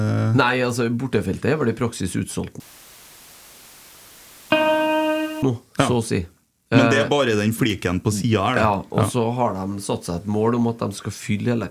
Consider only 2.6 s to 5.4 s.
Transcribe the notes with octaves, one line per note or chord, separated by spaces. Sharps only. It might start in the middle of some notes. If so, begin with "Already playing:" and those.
D#4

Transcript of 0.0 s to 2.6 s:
Nei, altså bortefeltet er vel i praksis utsolgt